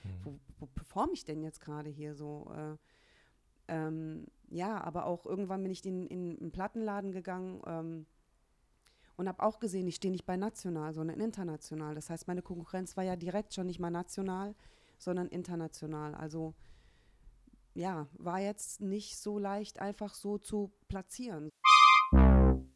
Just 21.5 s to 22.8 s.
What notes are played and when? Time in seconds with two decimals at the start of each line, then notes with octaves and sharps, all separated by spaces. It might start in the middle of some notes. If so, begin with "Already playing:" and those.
21.64 C6 D6 D#6
22.12 C2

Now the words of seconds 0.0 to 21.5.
Wo, wo performe ich denn jetzt gerade hier so? Äh, ähm, ja, aber auch irgendwann bin ich in, in einen Plattenladen gegangen ähm, und habe auch gesehen, ich stehe nicht bei national, sondern international. Das heißt, meine Konkurrenz war ja direkt schon nicht mal national, sondern international. Also ja, war jetzt nicht so leicht einfach so zu platzieren.